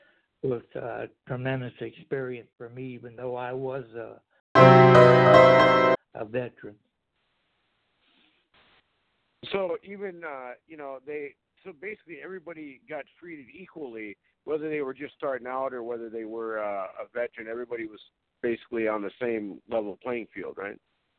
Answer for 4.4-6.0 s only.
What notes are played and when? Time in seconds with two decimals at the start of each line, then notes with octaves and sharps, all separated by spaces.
4.55 C3 F#3 C4 C5 E5
4.95 B4 D#5
5.26 D#5
5.34 C5 E5
5.60 C5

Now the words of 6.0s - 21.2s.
a veteran. So even uh, you know they so basically everybody got treated equally, whether they were just starting out or whether they were uh, a veteran. Everybody was basically on the same level playing field, right?